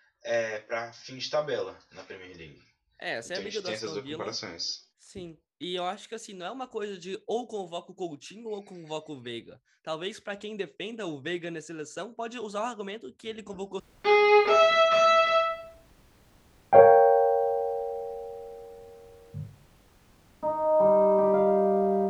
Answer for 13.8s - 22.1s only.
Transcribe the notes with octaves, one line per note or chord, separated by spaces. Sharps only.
G#4
E5
E5
A#4 C#5 F5 G5
D#4
G3
G4
F5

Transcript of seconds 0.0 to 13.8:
é, fim de tabela na Premier League. É, essa então, é a do Aston Villa. Sim. E eu acho que assim, não é uma coisa de ou convoca o Coutinho ou convoca o Veiga. Talvez para quem defenda o Veiga na seleção, pode usar o argumento que ele convocou